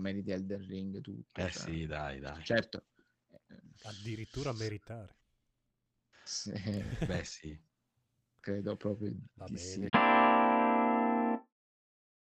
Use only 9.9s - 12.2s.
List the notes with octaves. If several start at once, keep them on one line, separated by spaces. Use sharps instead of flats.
A#3 C4 D4 E4 G4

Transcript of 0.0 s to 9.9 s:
meriti Elder Ring tutto. Eh cioè. sì, dai, dai. Certo. Addirittura meritare. sì, Beh sì. credo proprio Va di sì,